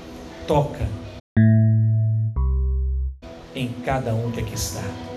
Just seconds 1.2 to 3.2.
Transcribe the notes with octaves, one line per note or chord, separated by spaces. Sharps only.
A2
C2